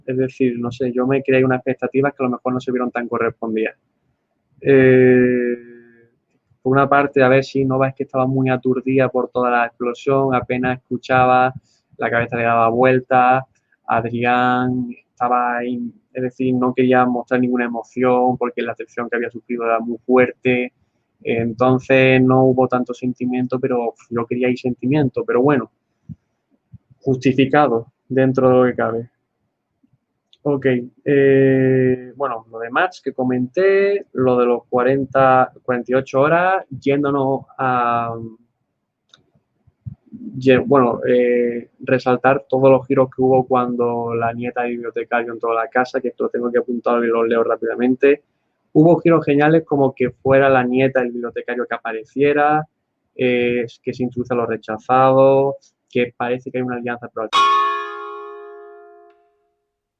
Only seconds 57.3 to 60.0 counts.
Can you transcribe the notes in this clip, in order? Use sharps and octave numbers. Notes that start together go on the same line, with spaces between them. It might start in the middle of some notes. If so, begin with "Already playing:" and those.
F4 G#4 C#6 D#6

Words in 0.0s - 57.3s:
Es decir, no sé, yo me creé unas expectativas que a lo mejor no se vieron tan correspondidas. Eh, por una parte, a ver si Nova es que estaba muy aturdida por toda la explosión, apenas escuchaba, la cabeza le daba vueltas, Adrián estaba ahí, es decir, no quería mostrar ninguna emoción porque la atención que había sufrido era muy fuerte, entonces no hubo tanto sentimiento, pero yo quería ir sentimiento, pero bueno, justificado dentro de lo que cabe. Ok, eh, bueno, lo de match que comenté, lo de los 40, 48 horas, yéndonos a, bueno, eh, resaltar todos los giros que hubo cuando la nieta de bibliotecario entró a la casa, que esto lo tengo que apuntar y lo leo rápidamente. Hubo giros geniales como que fuera la nieta del bibliotecario que apareciera, eh, que se introduce a los rechazados, que parece que hay una alianza pero al